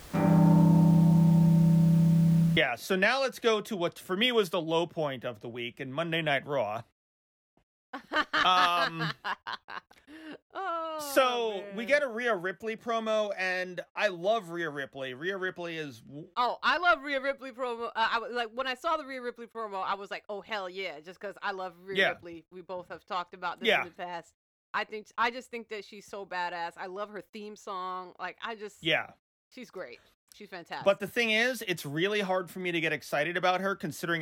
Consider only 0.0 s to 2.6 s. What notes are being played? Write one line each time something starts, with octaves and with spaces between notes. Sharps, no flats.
E2 G2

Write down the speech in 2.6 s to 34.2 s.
yeah. So now let's go to what for me was the low point of the week in Monday Night Raw. Um, oh, So we get a Rhea Ripley promo, and I love Rhea Ripley. Rhea Ripley is w- Oh, I love Rhea Ripley promo. Uh, I was like when I saw the Rhea Ripley promo, I was like, "Oh hell yeah!" Just because I love Rhea Yeah. Ripley. We both have talked about this Yeah. in the past. I think I just think that she's so badass. I love her theme song. Like I just, yeah. she's great. She's fantastic. But the thing is, it's really hard for me to get excited about her, considering